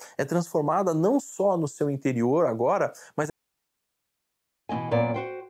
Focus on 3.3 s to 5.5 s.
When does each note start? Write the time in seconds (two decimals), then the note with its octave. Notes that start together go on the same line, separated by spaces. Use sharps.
4.69 B2 E3 C4 D#5 G#5
4.91 F#2 A#2 B3 D5
5.14 F#4 C5 G5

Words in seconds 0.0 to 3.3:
É transformada não só no seu interior agora, mas